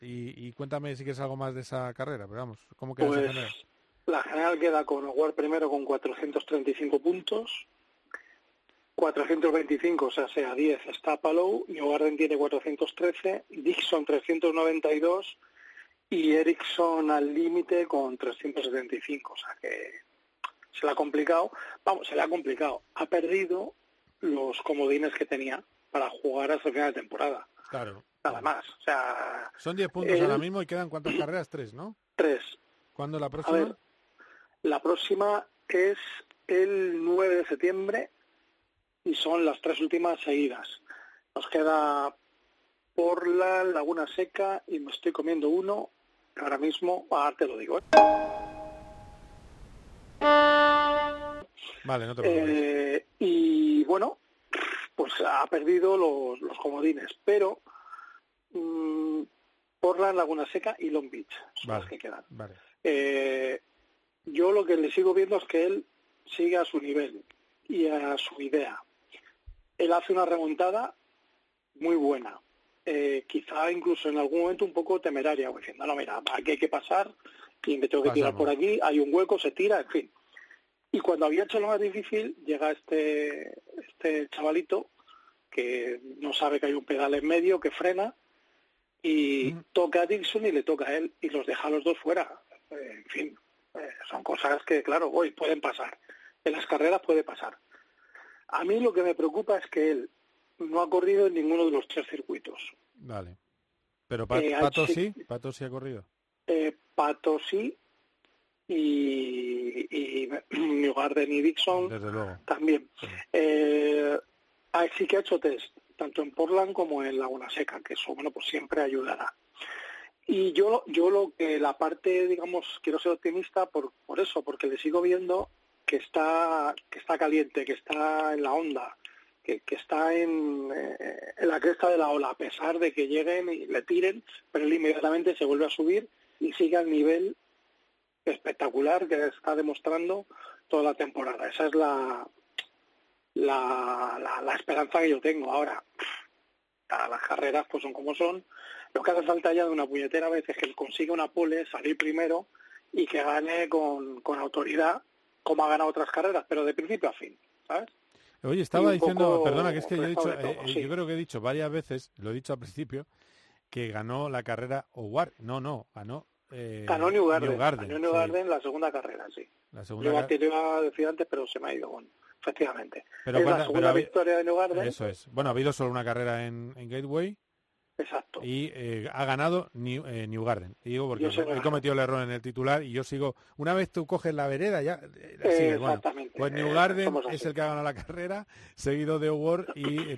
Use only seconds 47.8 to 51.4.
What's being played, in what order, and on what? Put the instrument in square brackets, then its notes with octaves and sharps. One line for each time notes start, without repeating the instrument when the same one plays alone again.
[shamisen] D#4 G#5
[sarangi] D4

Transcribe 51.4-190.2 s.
¿eh? Vale, no te preocupes. Eh, y bueno, pues ha perdido los, los comodines, pero mm, Portland, Laguna Seca y Long Beach son vale, las que quedan. vale. Eh, yo lo que le sigo viendo es que él sigue a su nivel y a su idea. Él hace una remontada muy buena, eh, quizá incluso en algún momento un poco temeraria, diciendo, no, mira, aquí hay que pasar y me tengo que tirar por aquí, hay un hueco, se tira, en fin. Y cuando había hecho lo más difícil, llega este, este chavalito que no sabe que hay un pedal en medio, que frena, y toca a Dixon y le toca a él, y los deja a los dos fuera. Eh, en fin, eh, son cosas que, claro, hoy pueden pasar. En las carreras puede pasar. A mí lo que me preocupa es que él no ha corrido en ninguno de los tres circuitos. Vale. Pero Eh, Pato sí, Pato sí ha corrido. Eh, Pato sí y, y New Garden y Dixon Desde luego. también. Eh, ah, sí que ha hecho test, tanto en Portland como en Laguna Seca, que eso, bueno, pues siempre ayudará. Y yo, yo lo que la parte, digamos, quiero ser optimista por, por eso, porque le sigo viendo que está, que está caliente, que está en la onda, que, que está en, eh, en la cresta de la ola, a pesar de que lleguen y le tiren, pero él inmediatamente se vuelve a subir y sigue al nivel espectacular que está demostrando toda la temporada. Esa es la, la, la, la esperanza que yo tengo. Ahora, a las carreras pues son como son. Lo que hace falta ya de una puñetera vez es que él consiga una pole, salir primero y que gane con, con autoridad como ha ganado otras carreras, pero de principio a fin, ¿sabes? Oye, estaba diciendo, perdona, que es que yo he dicho, eh, todo, eh, sí. yo creo que he dicho varias veces, lo he dicho al principio, que ganó la carrera Howard. No, no, ganó. Eh, ganó New Garden, Garden, ganó New sí. Garden la segunda carrera, sí. La segunda Yo car- te a decir antes, pero se me ha ido, bueno, efectivamente. Pero es cuánta- la segunda pero victoria de New Garden. Eso es. Bueno, ha habido solo una carrera en, en Gateway. Exacto. Y eh, ha ganado New, eh, New Garden. Y digo porque Yo he cometido el error en el titular y yo sigo. Una vez tú coges la vereda, ya eh, sigues. Bueno, Exactamente. pues New Garden es el que ha ganado la carrera, seguido de Award y en